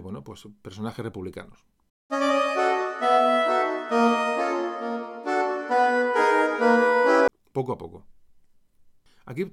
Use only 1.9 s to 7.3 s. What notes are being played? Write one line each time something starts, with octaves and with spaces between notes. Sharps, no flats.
C#4 D#5
D5
D#5
F#4 A4
B3 E5
D#4 F#4 A4
A#3 D#5
C#4 F4 A4
A#3
D4 F#4 A4
B3 B4
D#4 G#4 A#4
A#3 B4
C#4 E4 G4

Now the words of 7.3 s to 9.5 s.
poco a poco. Aquí